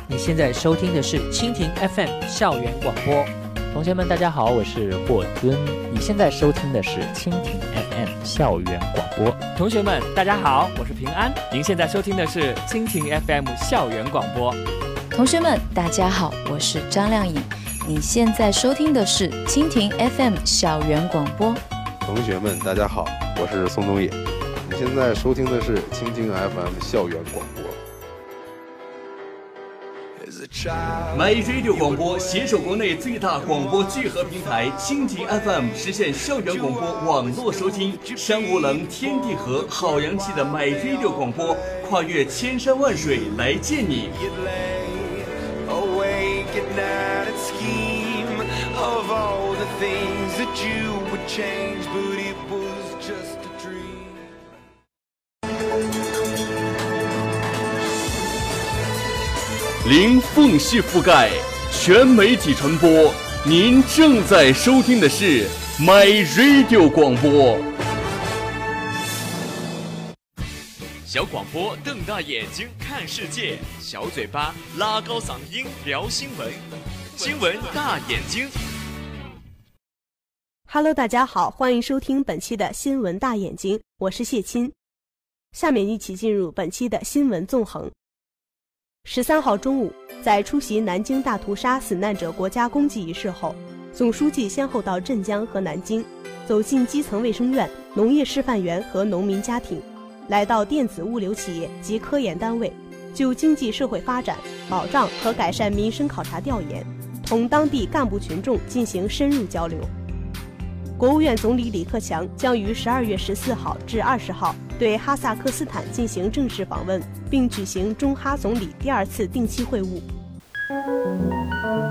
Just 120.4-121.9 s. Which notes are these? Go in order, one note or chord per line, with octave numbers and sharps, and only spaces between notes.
G#6
C#4
B4
F#3
E2
A#5
F#6
A3
D3